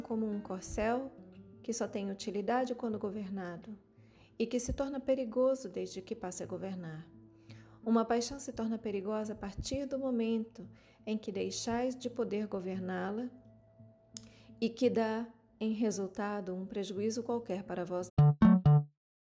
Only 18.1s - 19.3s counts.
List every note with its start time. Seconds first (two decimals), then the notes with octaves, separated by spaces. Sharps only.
18.18 D3
18.42 F#3 A3
18.66 D3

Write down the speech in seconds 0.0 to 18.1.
como um corcel que só tem utilidade quando governado e que se torna perigoso desde que passe a governar. Uma paixão se torna perigosa a partir do momento em que deixais de poder governá-la e que dá em resultado um prejuízo qualquer para vós